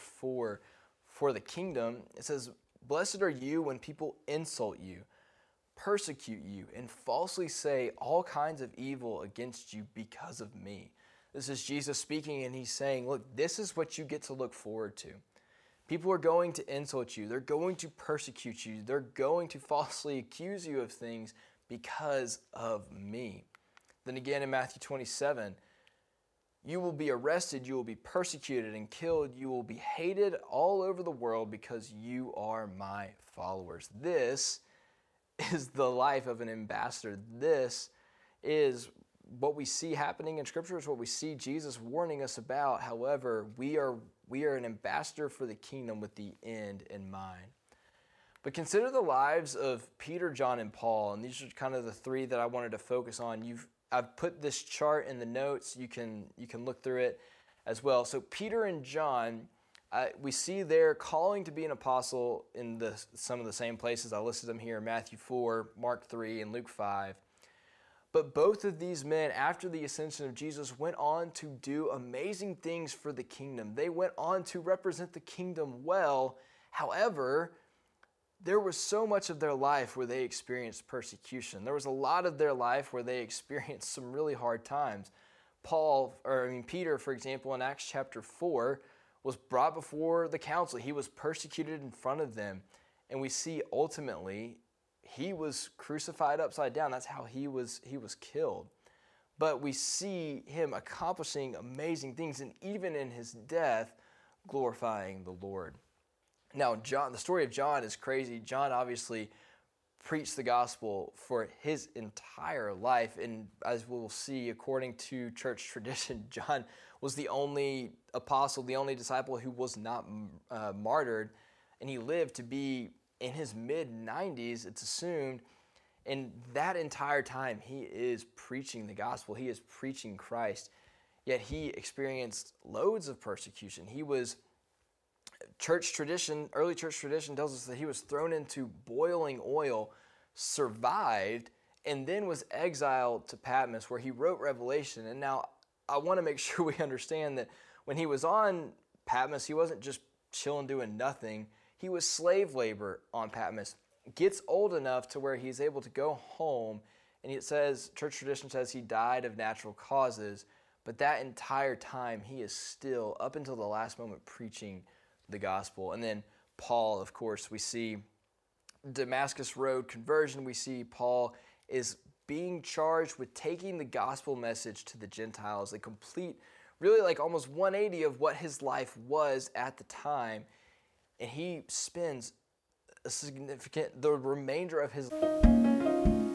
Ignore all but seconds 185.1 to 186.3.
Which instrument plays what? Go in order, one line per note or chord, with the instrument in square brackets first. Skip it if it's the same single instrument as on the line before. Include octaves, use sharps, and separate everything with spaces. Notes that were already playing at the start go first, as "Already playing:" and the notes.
Already playing: [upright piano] D#4
D#4
[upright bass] A#3 [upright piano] C#4
[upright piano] C#4
F4
D#4
[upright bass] A3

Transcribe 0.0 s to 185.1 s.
for, for the kingdom. It says, Blessed are you when people insult you persecute you, and falsely say all kinds of evil against you because of me. This is Jesus speaking, and he's saying, Look, this is what you get to look forward to. People are going to insult you, they're going to persecute you, they're going to falsely accuse you of things because of me. Then again in Matthew 27, You will be arrested, you will be persecuted and killed, you will be hated all over the world because you are my followers. This is the life of an ambassador. This is what we see happening in scripture is what we see Jesus warning us about. However, we are we are an ambassador for the kingdom with the end in mind. But consider the lives of Peter, John, and Paul, and these are kind of the three that I wanted to focus on. You've I've put this chart in the notes. You can you can look through it as well. So Peter and John, we see their calling to be an apostle in the, some of the same places. I listed them here: Matthew four, Mark three, and Luke five. But both of these men, after the ascension of Jesus, went on to do amazing things for the kingdom. They went on to represent the kingdom well. However, there was so much of their life where they experienced persecution. There was a lot of their life where they experienced some really hard times. Paul, or I mean Peter, for example, in Acts chapter 4, was brought before the council. He was persecuted in front of them. And we see ultimately he was crucified upside down. That's how he was he was killed. But we see him accomplishing amazing things and even in his death glorifying the Lord. Now, John, the story of John is crazy. John obviously preached the gospel for his entire life. And as we'll see, according to church tradition, John was the only apostle, the only disciple who was not uh, martyred. And he lived to be in his mid 90s, it's assumed. And that entire time, he is preaching the gospel, he is preaching Christ. Yet he experienced loads of persecution. He was church tradition, early church tradition tells us that he was thrown into boiling oil, survived, and then was exiled to Patmos where he wrote Revelation. And now I want to make sure we understand that when he was on Patmos, he wasn't just chilling doing nothing. He was slave labor on Patmos. Gets old enough to where he's able to go home, and it says, church tradition says he died of natural causes, but that entire time he is still, up until the last moment, preaching the gospel. And then Paul, of course, we see Damascus Road conversion. We see Paul is being charged with taking the gospel message to the Gentiles, a complete, really like almost 180 of what his life was at the time. And he spends a significant, the remainder of his